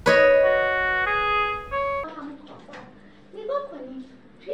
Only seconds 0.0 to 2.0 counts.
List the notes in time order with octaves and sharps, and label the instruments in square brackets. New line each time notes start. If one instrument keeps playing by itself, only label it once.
[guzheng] B4 C#5 D#5
[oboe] F#4
G#4
C#5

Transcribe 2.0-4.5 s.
همون کافه. نگاه کنید توی